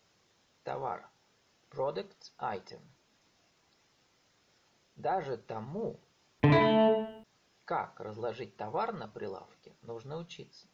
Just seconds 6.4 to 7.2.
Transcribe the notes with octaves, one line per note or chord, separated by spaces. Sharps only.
D3
E4
A3